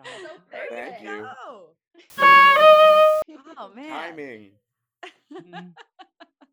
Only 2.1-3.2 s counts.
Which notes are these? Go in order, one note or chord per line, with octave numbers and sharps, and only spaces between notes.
C#5
D#5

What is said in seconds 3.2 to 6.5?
oh man. Timing. Mm-hmm.